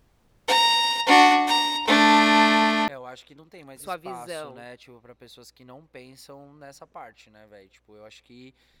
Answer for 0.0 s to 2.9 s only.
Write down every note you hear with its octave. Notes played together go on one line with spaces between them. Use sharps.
A#5
D4 F#4
A#5
A3 D4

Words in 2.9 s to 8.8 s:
É, eu acho que não tem mais Sua espaço, visão. né? Tipo, pra pessoas que não pensam nessa parte, né, velho? Tipo, eu acho que